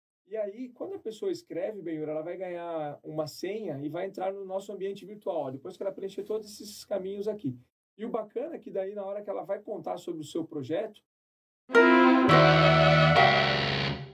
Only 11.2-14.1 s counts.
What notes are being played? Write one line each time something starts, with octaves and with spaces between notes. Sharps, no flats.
C4 E4 F4 A#4
D#2 E4 F#4 C5 D5 E5 F#5
C#2 F#4 G4 A#4 F5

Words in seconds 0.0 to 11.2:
E aí, quando a pessoa escreve, Benhur, ela vai ganhar uma senha e vai entrar no nosso ambiente virtual, depois que ela preencher todos esses caminhos aqui. E o bacana é que daí, na hora que ela vai contar sobre o seu projeto,